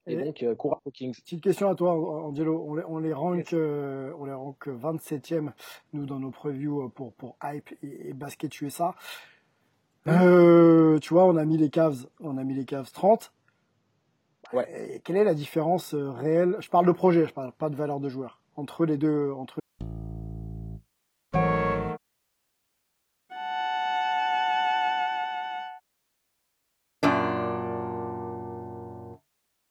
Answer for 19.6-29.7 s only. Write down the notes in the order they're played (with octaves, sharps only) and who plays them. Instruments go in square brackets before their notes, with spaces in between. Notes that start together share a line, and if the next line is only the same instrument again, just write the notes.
[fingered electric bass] A1
[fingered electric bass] G#1 F#3 [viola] D#3 A3 [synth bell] E3 F#5 [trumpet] C#5
[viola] F#5 A5
[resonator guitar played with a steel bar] F#2 A#2 D4